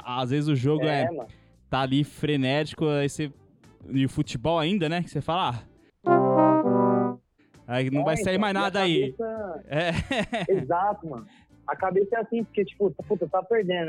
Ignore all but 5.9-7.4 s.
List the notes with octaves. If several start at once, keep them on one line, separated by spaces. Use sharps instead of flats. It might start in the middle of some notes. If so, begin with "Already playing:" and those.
C3 G3 C4 F4
D#4
B2 G3 B3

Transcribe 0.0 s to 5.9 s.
Às vezes o jogo é, É, tá ali frenético, aí você. E o futebol ainda, né? Que você fala, ah,